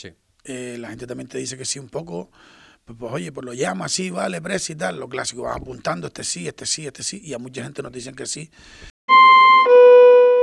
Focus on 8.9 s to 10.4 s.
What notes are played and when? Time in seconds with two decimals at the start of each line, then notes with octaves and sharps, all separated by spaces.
9.09 C6
9.67 B4